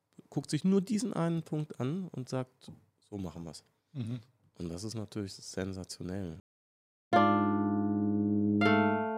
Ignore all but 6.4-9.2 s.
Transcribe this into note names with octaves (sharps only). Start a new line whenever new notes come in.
G#2 D4 F4
A3 F5